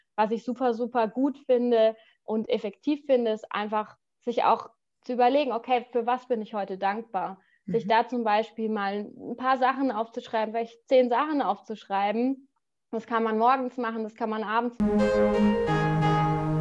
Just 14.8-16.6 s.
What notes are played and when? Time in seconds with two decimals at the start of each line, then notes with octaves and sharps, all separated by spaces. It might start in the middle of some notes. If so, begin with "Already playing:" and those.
Already playing: G#3
14.99 C5
15.33 A#4
15.67 D#3 G#4
16.02 D#3 G#4